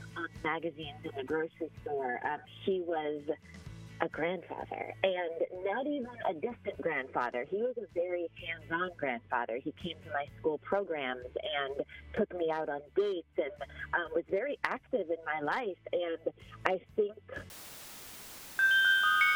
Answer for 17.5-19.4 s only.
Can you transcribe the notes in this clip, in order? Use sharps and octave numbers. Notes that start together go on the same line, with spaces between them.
G6
G7
F#6
D#6
C#7